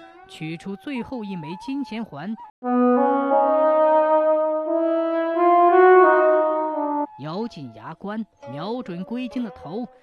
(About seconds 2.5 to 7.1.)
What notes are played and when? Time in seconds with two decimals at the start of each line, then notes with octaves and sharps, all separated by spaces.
2.64 B3
2.97 C#4
3.33 D#4
4.69 E4
5.36 F4
5.71 F#4
6.04 D#4
6.73 D4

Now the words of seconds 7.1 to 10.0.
咬紧牙关，瞄准龟精的头，